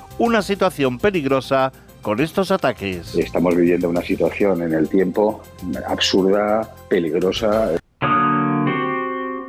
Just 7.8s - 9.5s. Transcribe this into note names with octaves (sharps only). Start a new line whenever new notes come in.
D3 F#3 A#3 C#5 D#6
C4 F#4 G4